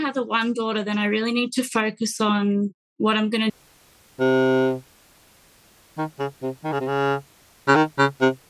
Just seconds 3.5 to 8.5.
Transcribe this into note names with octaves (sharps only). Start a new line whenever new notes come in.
C3
D#3
C#3
C3
D#3
C#3
C3
C#3
C#3
D#3
C#3
C3